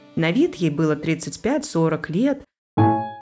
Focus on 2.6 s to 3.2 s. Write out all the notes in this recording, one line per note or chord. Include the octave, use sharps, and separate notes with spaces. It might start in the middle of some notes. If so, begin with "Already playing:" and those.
A2 G#5